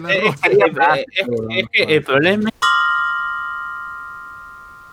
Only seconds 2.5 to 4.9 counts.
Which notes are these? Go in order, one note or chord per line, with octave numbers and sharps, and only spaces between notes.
C6 D6 D#6 F6 A#6 F#7